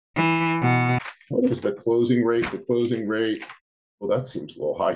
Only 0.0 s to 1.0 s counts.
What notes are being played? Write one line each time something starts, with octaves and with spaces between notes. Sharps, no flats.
E3
B2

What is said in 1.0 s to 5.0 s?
what is the closing rate? The closing rate. Well, that seems a little high.